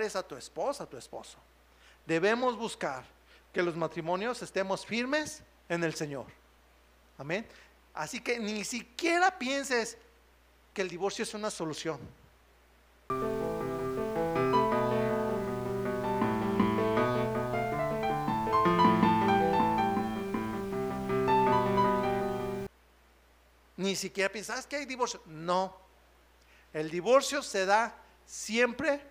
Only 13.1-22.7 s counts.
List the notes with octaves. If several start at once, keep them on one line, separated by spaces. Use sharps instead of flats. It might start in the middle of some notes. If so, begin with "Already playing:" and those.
Already playing: C3 D6
A3
E3
C3
C3
A3
E3
C3
A3 B5
B2
A3
B2
G3
B2
G3
B2
G3 A5
A2
G3
A2
A3
B2
A3
B2
A3 F5
D3
E5
A3
G5
D3
A2 A5
A3
C6
F3
B5
A2
A2 A5
G3
G5
E3
A5
A2
G3 G5
A2
G3
A2
G3
C3
G3
C3
G3 A5
B2
B5
G3
B5
B2
G3 G5
B2
G3